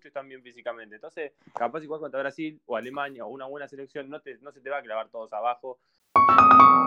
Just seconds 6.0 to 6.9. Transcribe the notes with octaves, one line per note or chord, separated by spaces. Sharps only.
C#6
E6
D#6
D#6
C#6